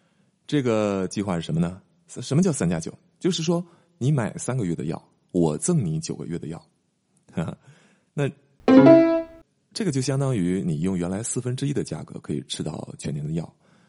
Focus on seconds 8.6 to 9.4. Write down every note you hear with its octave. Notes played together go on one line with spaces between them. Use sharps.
C4
C#3
E4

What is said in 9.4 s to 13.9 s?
这个就相当于你用原来四分之一的价格可以吃到全年的药，